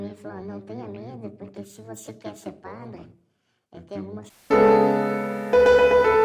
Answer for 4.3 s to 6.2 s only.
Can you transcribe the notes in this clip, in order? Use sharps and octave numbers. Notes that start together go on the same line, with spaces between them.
C#3 G#3 B3 A4
B4
B4
B4
B4
A4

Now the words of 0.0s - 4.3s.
mim e falou: Não tenha medo, porque se você quer ser padre, é, tem algumas